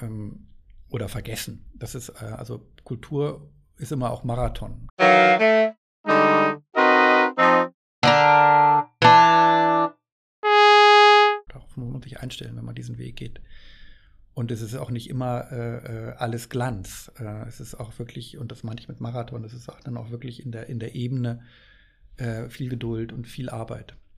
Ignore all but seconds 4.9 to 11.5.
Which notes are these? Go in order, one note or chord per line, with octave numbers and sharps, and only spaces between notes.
D#3 E3 F#3 F5
A3 E5
D3 G3 G#3 D#4
C4 D#4 F#4 A#4 B4 D#5
F3 C4 D#4
D3 D4 A#4
E3 D4
G#4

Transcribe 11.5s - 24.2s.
Darauf muss man sich einstellen, wenn man diesen Weg geht. Und es ist auch nicht immer äh, äh, alles Glanz. Äh, es ist auch wirklich, und das meine ich mit Marathon, es ist auch dann auch wirklich in der, in der Ebene äh, viel Geduld und viel Arbeit.